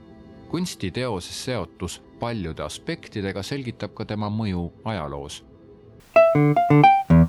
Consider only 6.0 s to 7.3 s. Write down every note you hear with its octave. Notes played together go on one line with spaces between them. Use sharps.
E5
D3
F5
D3
G5
E2